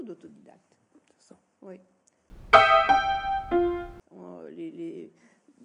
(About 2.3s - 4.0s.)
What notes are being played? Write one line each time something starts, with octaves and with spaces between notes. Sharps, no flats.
E5 G5 D#6 E6 G6 C#7
G5
F4